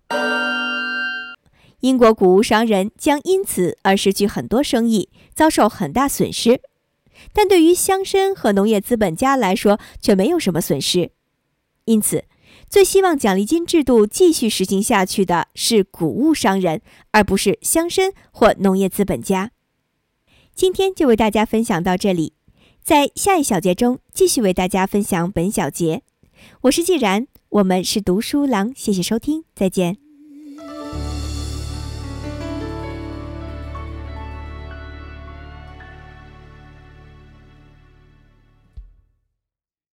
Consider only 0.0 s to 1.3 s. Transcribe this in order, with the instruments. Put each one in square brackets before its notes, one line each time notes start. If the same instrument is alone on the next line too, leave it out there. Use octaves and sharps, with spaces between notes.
[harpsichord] B3 D4 A4 [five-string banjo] D5 A#5 [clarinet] F6 [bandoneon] G6